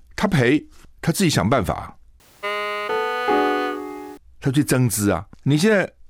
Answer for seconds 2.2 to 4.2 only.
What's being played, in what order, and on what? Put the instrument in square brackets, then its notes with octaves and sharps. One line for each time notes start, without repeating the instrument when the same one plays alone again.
[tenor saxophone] G#3
[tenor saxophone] B3 [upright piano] A4
[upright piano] D4 F#4 G#4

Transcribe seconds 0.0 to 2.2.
他赔，他自己想办法，